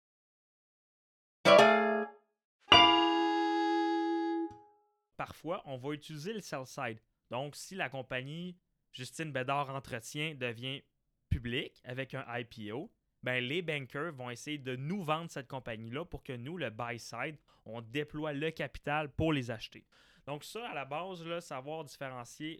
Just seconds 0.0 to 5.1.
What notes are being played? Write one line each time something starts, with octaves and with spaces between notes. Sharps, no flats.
G3 E4 B4 C#5 D5 E5
A3 G#4 D5 F5
E4 G#4 F5 B5 D6 F7